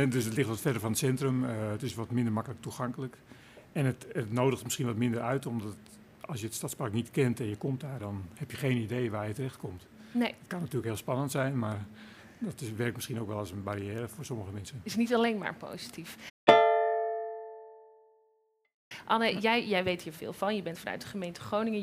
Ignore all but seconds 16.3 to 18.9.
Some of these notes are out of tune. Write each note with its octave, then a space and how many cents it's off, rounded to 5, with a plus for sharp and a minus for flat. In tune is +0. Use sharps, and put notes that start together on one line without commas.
A4 +0 D5 +45 F5 -35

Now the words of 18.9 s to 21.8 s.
Anne, jij, jij weet hier veel van. Je bent vanuit de gemeente Groningen.